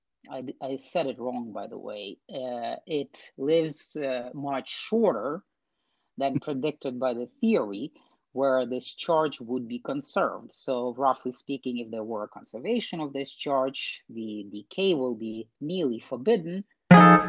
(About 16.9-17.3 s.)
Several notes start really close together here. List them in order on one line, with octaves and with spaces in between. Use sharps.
F3 G#4 D#4 A4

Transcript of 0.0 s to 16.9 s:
I, I, said it wrong, by the way, uh, it lives uh, much shorter than predicted by the theory, where this charge would be conserved. So, roughly speaking, if there were a conservation of this charge, the decay will be nearly forbidden,